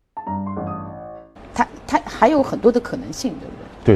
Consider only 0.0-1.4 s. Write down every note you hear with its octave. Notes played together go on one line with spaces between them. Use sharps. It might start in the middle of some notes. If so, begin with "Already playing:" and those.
A5
G2 A#5
C6
A1
D#6